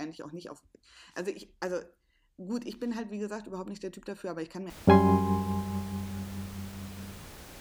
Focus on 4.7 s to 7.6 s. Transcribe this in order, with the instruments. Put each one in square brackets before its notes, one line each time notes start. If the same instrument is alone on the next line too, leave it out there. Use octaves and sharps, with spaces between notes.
[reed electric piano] F#2 G3 G#5 C6